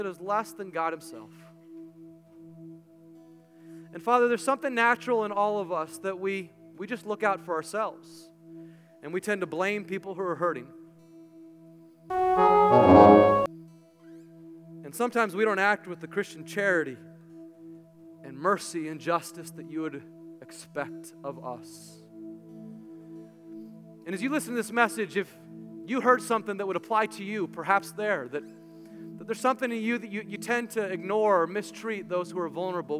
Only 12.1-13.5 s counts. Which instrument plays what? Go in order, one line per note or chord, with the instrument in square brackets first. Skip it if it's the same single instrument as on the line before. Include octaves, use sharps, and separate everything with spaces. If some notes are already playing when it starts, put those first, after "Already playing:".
Already playing: [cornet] F#4
[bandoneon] F#3 [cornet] G#4
[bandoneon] B2 [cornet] C#5
[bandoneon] G#2
F#2
G#2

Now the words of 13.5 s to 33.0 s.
And sometimes we don't act with the Christian charity and mercy and justice that you would expect of us. And as you listen to this message, if you heard something that would apply to you, perhaps there, that, that there's something in you that you, you tend to ignore or mistreat those who are vulnerable,